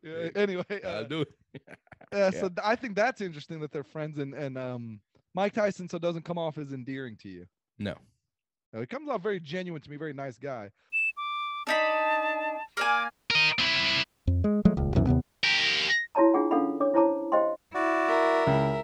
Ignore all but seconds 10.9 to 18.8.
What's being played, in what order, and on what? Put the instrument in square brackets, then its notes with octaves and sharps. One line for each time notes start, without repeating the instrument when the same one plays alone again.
[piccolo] E7
D6
[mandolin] D4 D#4 B5 [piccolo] A5
[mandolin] A#3 D5 G#5 [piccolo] D6
[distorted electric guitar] A#4 D#5
C4 E4
[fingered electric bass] F2
G#3
F3 F#3 G#3 A3
D#1 C#2
C2 F#2 B2 E3
D#2 C3 B3
[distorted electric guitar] G4 A#4
[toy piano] E4 F#4 C#5 A5 A#5
D4 F4 G#4 F#5
C#4 D4 A4 F5 F#5 B5
D4 C#5 D6
E4 C5 C#5 A5 A#5 D6
G4 C5 D#5 F5 G5 C6
[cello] E4 [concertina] F#4 D5
[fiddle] A#4 E5
[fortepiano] C#2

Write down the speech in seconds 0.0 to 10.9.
Yeah. Anyway, uh, do it. yeah, so I think that's interesting that they're friends, and and um, Mike Tyson so doesn't come off as endearing to you. No. No, he comes off very genuine to me, very nice guy.